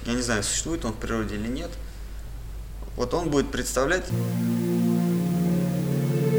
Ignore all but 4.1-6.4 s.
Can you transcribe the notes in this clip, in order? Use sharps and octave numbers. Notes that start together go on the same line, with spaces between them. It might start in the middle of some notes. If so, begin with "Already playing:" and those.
Already playing: A#2 F3
D#2 C#3 F3
A4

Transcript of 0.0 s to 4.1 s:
я не знаю, существует он в природе или нет, вот он будет представлять